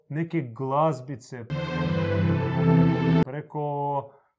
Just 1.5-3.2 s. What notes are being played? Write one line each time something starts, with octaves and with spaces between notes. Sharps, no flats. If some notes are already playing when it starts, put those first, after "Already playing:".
Already playing: E2 D3 C5
G2 E3 B4
F2 C3 E3 A4
E2 C3 E3